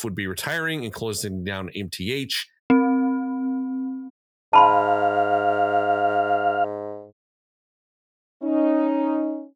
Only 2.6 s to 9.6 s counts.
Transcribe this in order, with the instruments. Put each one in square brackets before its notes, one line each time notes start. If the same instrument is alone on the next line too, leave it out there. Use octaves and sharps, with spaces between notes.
[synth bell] C4
[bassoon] G#2 [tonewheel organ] F5 [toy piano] A5 B5 C6
[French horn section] C#4 D#4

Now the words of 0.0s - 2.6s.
would be retiring and closing down MTH,